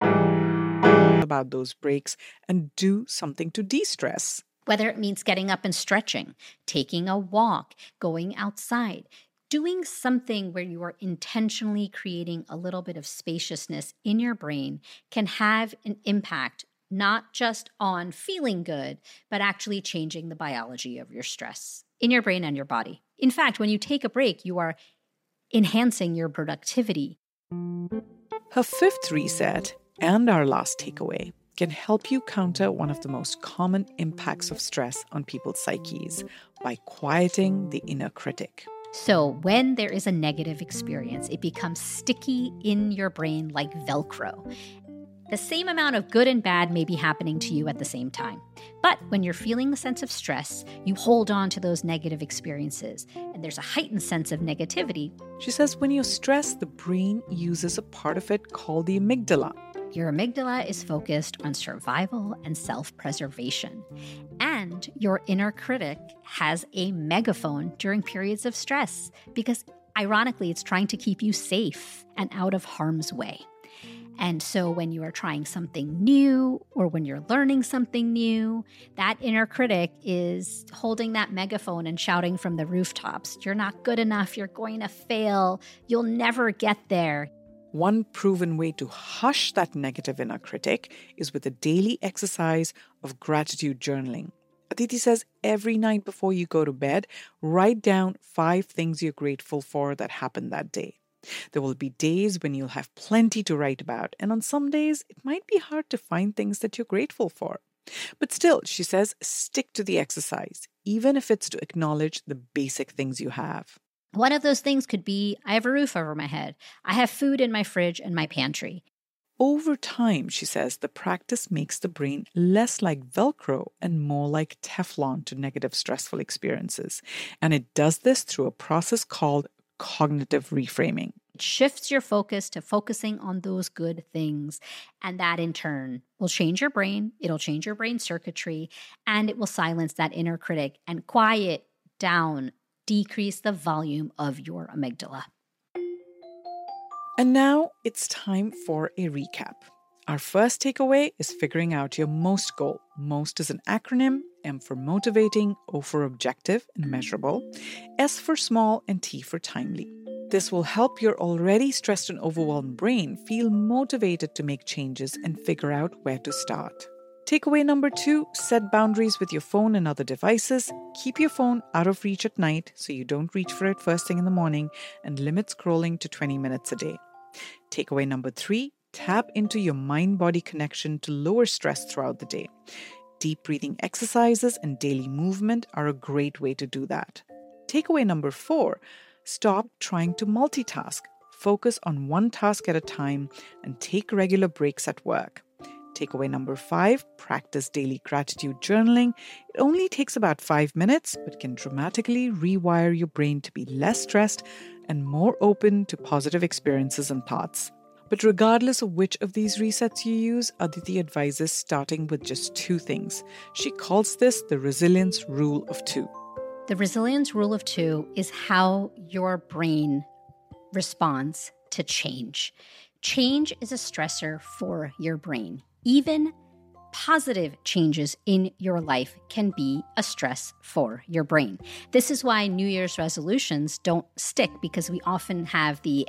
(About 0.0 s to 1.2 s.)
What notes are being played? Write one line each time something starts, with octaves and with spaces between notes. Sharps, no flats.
G#2 E3 G3
G#2 E3 G3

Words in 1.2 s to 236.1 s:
about those breaks and do something to de stress. Whether it means getting up and stretching, taking a walk, going outside, doing something where you are intentionally creating a little bit of spaciousness in your brain can have an impact not just on feeling good, but actually changing the biology of your stress in your brain and your body. In fact, when you take a break, you are enhancing your productivity. Her fifth reset and our last takeaway can help you counter one of the most common impacts of stress on people's psyches by quieting the inner critic. So, when there is a negative experience, it becomes sticky in your brain like Velcro. The same amount of good and bad may be happening to you at the same time. But when you're feeling a sense of stress, you hold on to those negative experiences, and there's a heightened sense of negativity. She says when you're stressed, the brain uses a part of it called the amygdala your amygdala is focused on survival and self preservation. And your inner critic has a megaphone during periods of stress because, ironically, it's trying to keep you safe and out of harm's way. And so, when you are trying something new or when you're learning something new, that inner critic is holding that megaphone and shouting from the rooftops, You're not good enough. You're going to fail. You'll never get there. One proven way to hush that negative inner critic is with a daily exercise of gratitude journaling. Aditi says every night before you go to bed, write down five things you're grateful for that happened that day. There will be days when you'll have plenty to write about, and on some days it might be hard to find things that you're grateful for. But still, she says, stick to the exercise, even if it's to acknowledge the basic things you have. One of those things could be I have a roof over my head, I have food in my fridge and my pantry. Over time, she says, the practice makes the brain less like Velcro and more like Teflon to negative stressful experiences. And it does this through a process called cognitive reframing. It shifts your focus to focusing on those good things. And that in turn will change your brain, it'll change your brain circuitry, and it will silence that inner critic and quiet down, decrease the volume of your amygdala. And now it's time for a recap. Our first takeaway is figuring out your MOST goal. MOST is an acronym M for motivating, O for objective and measurable, S for small, and T for timely. This will help your already stressed and overwhelmed brain feel motivated to make changes and figure out where to start. Takeaway number two set boundaries with your phone and other devices. Keep your phone out of reach at night so you don't reach for it first thing in the morning, and limit scrolling to 20 minutes a day. Takeaway number three tap into your mind body connection to lower stress throughout the day. Deep breathing exercises and daily movement are a great way to do that. Takeaway number four stop trying to multitask. Focus on one task at a time and take regular breaks at work. Takeaway number five practice daily gratitude journaling. It only takes about five minutes, but can dramatically rewire your brain to be less stressed and more open to positive experiences and thoughts. But regardless of which of these resets you use, Aditi advises starting with just two things. She calls this the resilience rule of two. The resilience rule of two is how your brain responds to change. Change is a stressor for your brain. Even positive changes in your life can be a stress for your brain. This is why New Year's resolutions don't stick because we often have the